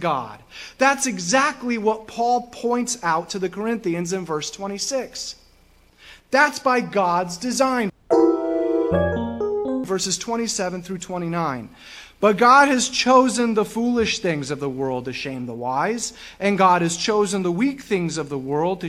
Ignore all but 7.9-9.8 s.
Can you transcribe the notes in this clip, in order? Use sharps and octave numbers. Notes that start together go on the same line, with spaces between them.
E4 F4 G4 A#4 B4 E5
F2 F3 C#5 D5 G#5 G#6
A#3 A#4
G#4
C4 C5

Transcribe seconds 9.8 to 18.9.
verses 27 through 29. But God has chosen the foolish things of the world to shame the wise, and God has chosen the weak things of the world to